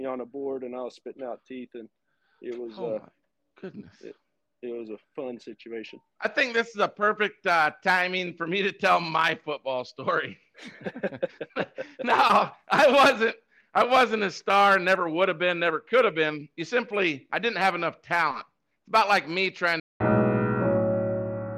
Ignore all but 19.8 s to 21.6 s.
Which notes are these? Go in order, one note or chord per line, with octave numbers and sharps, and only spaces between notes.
B1 A2 G#3 B3
A2 F#3 C#4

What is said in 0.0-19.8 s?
on a board, and I was spitting out teeth, and it was oh uh, goodness. It, it, was a fun situation. I think this is a perfect uh, timing for me to tell my football story. no, I wasn't. I wasn't a star. Never would have been. Never could have been. You simply, I didn't have enough talent about like me trying